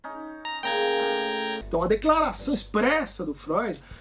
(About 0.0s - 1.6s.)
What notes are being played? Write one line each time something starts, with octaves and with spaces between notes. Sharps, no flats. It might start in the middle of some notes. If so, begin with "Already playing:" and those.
C#4 D#4
A#5
A#2 C#3 G5 A#5 G#6
A2